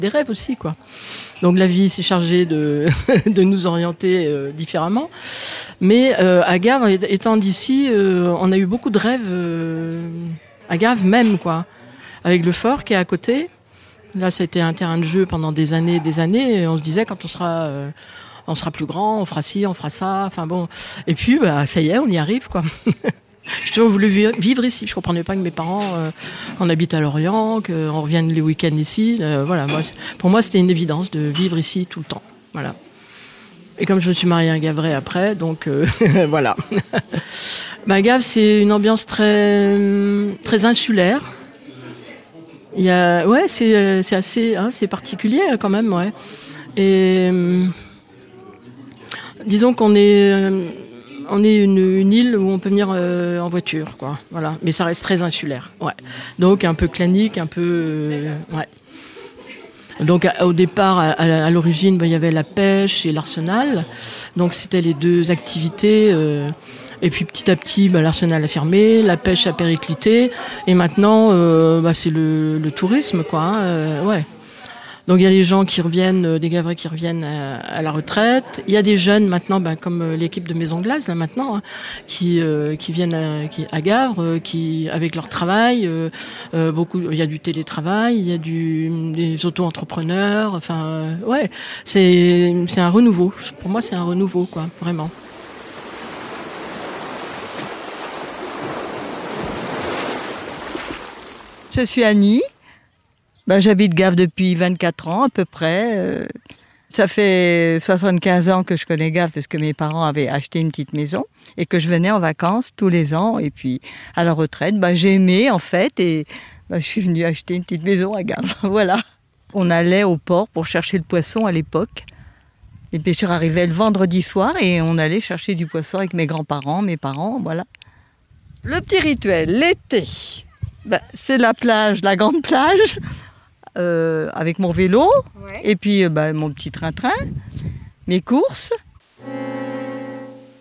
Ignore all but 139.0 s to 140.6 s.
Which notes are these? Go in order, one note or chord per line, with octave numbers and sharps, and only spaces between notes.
B2 A3 C4 C#4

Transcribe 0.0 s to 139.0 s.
des rêves aussi, quoi. Donc la vie s'est chargée de, de nous orienter différemment. Mais à Gavre, étant d'ici, on a eu beaucoup de rêves à Gavre même, quoi. Avec le fort qui est à côté. Là, c'était un terrain de jeu pendant des années et des années. On se disait, quand on sera, euh, on sera plus grand, on fera ci, on fera ça. Enfin bon. Et puis, bah, ça y est, on y arrive, quoi. J'ai toujours voulu vi- vivre ici. Je comprenais pas que mes parents, euh, qu'on habite à Lorient, qu'on revienne les week-ends ici. Euh, voilà. Pour moi, c'était une évidence de vivre ici tout le temps. Voilà. Et comme je me suis mariée à un Gavray après, donc voilà. c'est une ambiance très insulaire. Il y a, ouais, c'est, euh, c'est assez, hein, c'est particulier quand même, ouais. Et hum, disons qu'on est, euh, on est une, île où on peut venir euh, en voiture, quoi. Voilà, mais ça reste très insulaire, ouais. Donc un peu clanique, un peu, euh, ouais. Donc au départ, à, l'origine, ben, il y avait la pêche et l'arsenal. Donc c'était les deux activités. euh, et puis petit à petit, ben, l'arsenal a fermé, la pêche a périclité, et maintenant, euh, ben, c'est le, le tourisme, quoi. hein, euh, ouais. Donc il y a les gens qui reviennent, euh, des Gavrais qui reviennent à, la retraite. Il y a des jeunes maintenant, ben, comme l'équipe de Maison Glace là maintenant, hein, qui euh, qui viennent à, qui, à Gavre, euh, qui avec leur travail, beaucoup. Il y a du télétravail, il y a du des auto-entrepreneurs. Enfin, ouais, c'est c'est un renouveau. Pour moi, c'est un renouveau, quoi, vraiment. Je suis Annie. Ben, J'habite Gave depuis 24 ans à peu près. Euh, Ça fait 75 ans que je connais Gave parce que mes parents avaient acheté une petite maison et que je venais en vacances tous les ans. Et puis à la retraite, ben, j'ai aimé en fait et ben, je suis venue acheter une petite maison à Gave. voilà. On allait au port pour chercher le poisson à l'époque. Les pêcheurs arrivaient le vendredi soir et on allait chercher du poisson avec mes grands-parents, mes parents, voilà. Le petit rituel, l'été, ben, c'est la plage, la grande plage, euh, avec mon vélo, et puis euh, ben, mon petit train-train, mes courses,